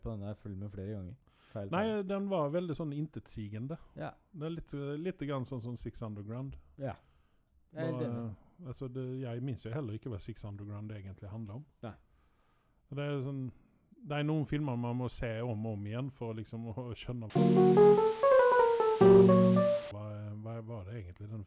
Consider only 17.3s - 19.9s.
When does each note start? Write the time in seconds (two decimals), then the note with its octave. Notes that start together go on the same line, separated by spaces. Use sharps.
17.35 D3 F#3 A#3 F4
17.57 F#4
17.77 G#4
17.98 A4
18.23 C#5
18.31 C5
18.39 B4
18.52 B4
18.59 A#4
18.80 A4
19.01 A#2 F#3 A#3 G4
19.29 C#5
19.56 D5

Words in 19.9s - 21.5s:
hva, hva, hva det egentlig den